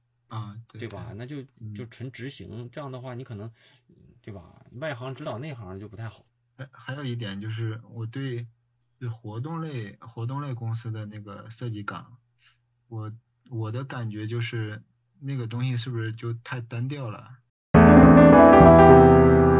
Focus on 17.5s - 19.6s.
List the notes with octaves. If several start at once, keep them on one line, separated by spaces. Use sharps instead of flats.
E2 A3
D4
C4
E2
D4
E3
E4
G4
E2
E4
G4
C3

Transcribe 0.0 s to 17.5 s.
啊，对吧？那就就纯执行，这样的话你可能，对吧？外行指导内行就不太好。还还有一点就是，我对对活动类活动类公司的那个设计岗，我我的感觉就是那个东西是不是就太单调了？